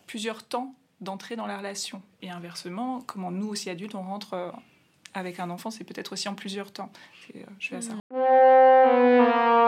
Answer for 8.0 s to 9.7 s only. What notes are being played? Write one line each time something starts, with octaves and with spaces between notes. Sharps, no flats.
C4
B3
A#3